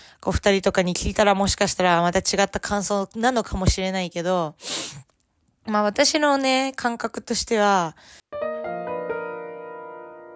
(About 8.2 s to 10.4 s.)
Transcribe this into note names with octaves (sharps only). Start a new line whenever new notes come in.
D5
A#3 D#5
F3 F5
D4 B4
A#4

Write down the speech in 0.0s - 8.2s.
子二人とかに聞いたらもしかしたらまた違った感想なのかもしれないけど、まあ私のね、感覚としては、